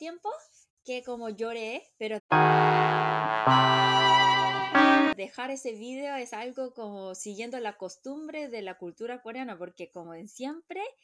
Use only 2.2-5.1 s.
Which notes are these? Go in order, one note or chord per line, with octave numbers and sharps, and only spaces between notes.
A2 D#3 F#4 G#4 G#5
C3 G4 B5
C#4 D#4 G4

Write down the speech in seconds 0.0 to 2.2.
tiempo que como lloré, pero